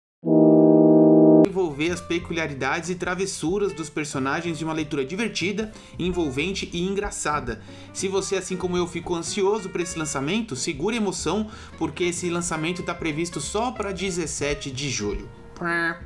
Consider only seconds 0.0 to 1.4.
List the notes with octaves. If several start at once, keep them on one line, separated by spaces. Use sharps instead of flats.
E3 A#3 D#4 G4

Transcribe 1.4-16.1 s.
envolver as peculiaridades e travessuras dos personagens de uma leitura divertida, envolvente e engraçada. Se você, assim como eu, ficou ansioso para esse lançamento, segure a emoção, porque esse lançamento está previsto só para 17 de julho.